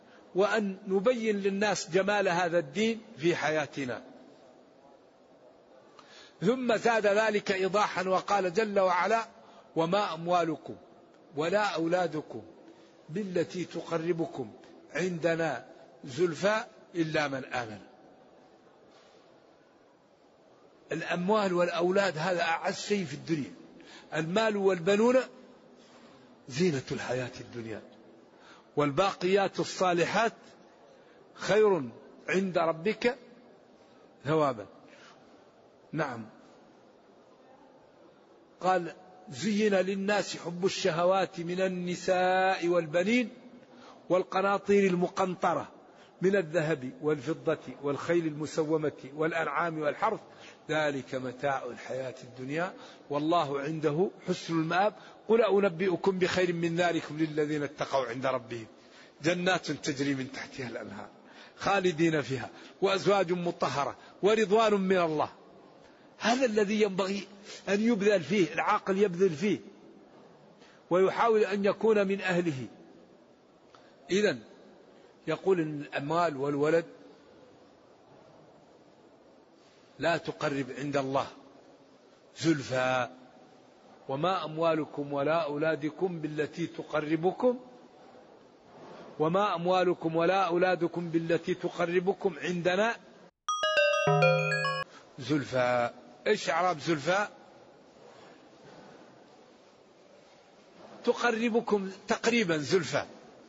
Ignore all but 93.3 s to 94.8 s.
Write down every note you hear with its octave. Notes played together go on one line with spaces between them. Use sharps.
D#6
D#5
D5
D#6
D#3
C5
D#7
G#6
C#6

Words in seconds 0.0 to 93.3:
وأن نبين للناس جمال هذا الدين في حياتنا. ثم زاد ذلك إيضاحا وقال جل وعلا وما أموالكم ولا أولادكم بالتي تقربكم عندنا زلفى إلا من آمن. الأموال والأولاد هذا أعز شيء في الدنيا. المال والبنون زينة الحياة الدنيا. والباقيات الصالحات خير عند ربك ثوابا. نعم. قال زين للناس حب الشهوات من النساء والبنين والقناطير المقنطرة من الذهب والفضة والخيل المسومة والأنعام والحرث. ذلك متاع الحياة الدنيا. والله عنده حسن المآب. قل أنبئكم بخير من ذلكم للذين اتقوا عند ربهم. جنات تجري من تحتها الأنهار خالدين فيها. وأزواج مطهرة. ورضوان من الله. هذا الذي ينبغي أن يبذل فيه العاقل يبذل فيه ويحاول أن يكون من أهله. إذا يقول أن الأموال والولد لا تقرب عند الله زلفى وما أموالكم ولا أولادكم بالتي تقربكم وما أموالكم ولا أولادكم بالتي تقربكم عندنا